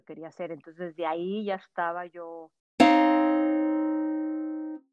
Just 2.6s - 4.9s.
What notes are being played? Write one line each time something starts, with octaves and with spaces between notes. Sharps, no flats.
C4 D#4 C#5 F5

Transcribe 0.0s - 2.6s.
quería hacer. Entonces, de ahí ya estaba yo,